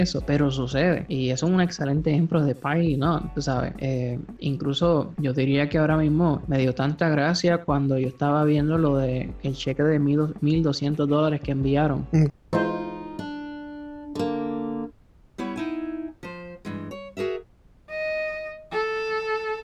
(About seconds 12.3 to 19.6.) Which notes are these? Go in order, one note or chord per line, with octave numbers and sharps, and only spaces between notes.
E3 G#3 D#4 F4 C5
D4
D3 A#3
G3 B3 E4 C#5
D#4 E4 G#5
F3 C5
G2 E3 G#3
C#5
F#4 G#4 A#4 E5
D#5
A4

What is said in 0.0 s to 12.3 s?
eso, pero sucede. Y eso es un excelente ejemplo de piling on, tú sabes. Eh, incluso yo diría que ahora mismo me dio tanta gracia cuando yo estaba viendo lo de el cheque de 1200 dólares que enviaron.